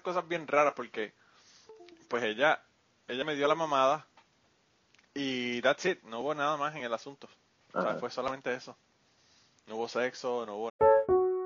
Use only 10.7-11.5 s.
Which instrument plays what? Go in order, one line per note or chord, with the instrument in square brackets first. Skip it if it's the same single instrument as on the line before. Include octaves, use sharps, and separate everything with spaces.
[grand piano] A4 [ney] C#5
[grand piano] F#4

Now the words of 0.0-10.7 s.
cosas bien raras, porque pues ella, ella me dio la mamada y that's it, no hubo nada más en el asunto. O sea, Ajá. fue solamente eso. No hubo sexo, no hubo